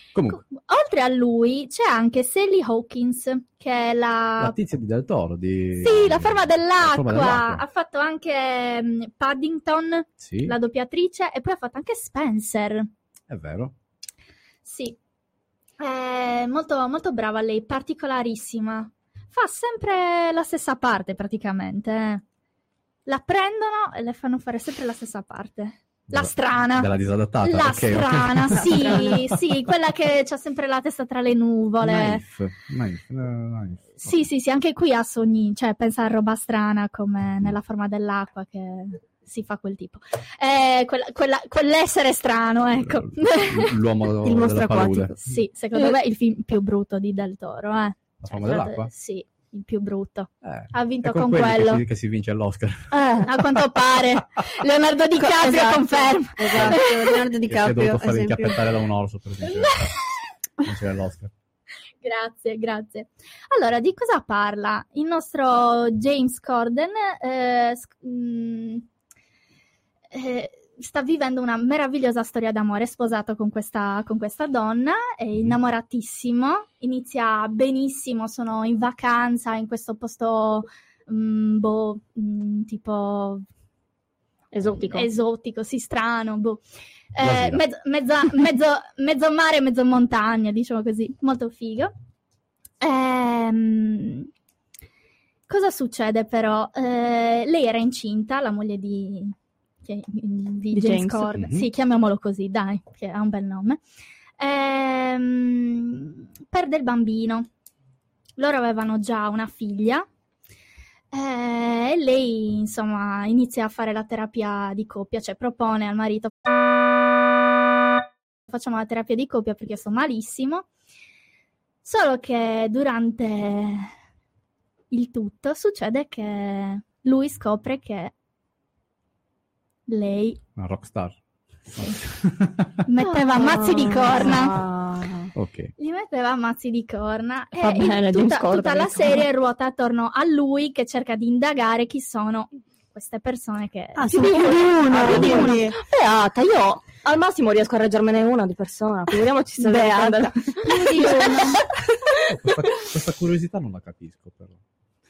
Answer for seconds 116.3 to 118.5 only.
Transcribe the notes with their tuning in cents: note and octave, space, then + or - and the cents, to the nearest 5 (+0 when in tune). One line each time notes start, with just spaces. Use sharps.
B3 +0 D5 +15 D#6 -25